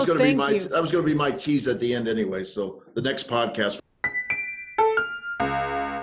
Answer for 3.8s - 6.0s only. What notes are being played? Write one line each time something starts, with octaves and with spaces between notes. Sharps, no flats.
B6
D7
A4
F6
C#2